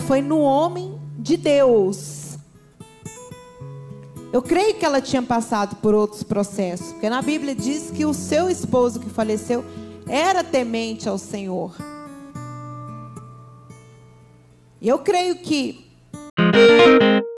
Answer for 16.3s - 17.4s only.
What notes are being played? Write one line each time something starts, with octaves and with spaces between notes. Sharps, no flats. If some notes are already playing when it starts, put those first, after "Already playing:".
F3 G#3
G#3 C4 A#4
A#3 D4
F4
C4 D#4
G#3 C4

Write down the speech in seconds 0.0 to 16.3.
foi no homem de Deus. Eu creio que ela tinha passado por outros processos, porque na Bíblia diz que o seu esposo que faleceu era temente ao Senhor. E eu creio que